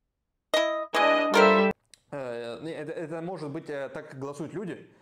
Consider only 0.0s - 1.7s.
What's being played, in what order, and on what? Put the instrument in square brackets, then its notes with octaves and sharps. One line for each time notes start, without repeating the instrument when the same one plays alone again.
[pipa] E4 D#5
[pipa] E3 G#3 [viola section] D4 D#5
[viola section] G3 A4 E5 [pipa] F4 A#4 C5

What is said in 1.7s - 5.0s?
Э, Это, это может быть э, так, голосуют люди.